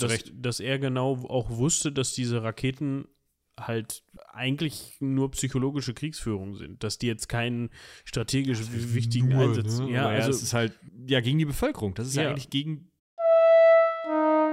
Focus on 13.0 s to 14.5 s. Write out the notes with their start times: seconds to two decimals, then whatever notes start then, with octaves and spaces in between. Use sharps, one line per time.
13.21 E5
14.07 D#4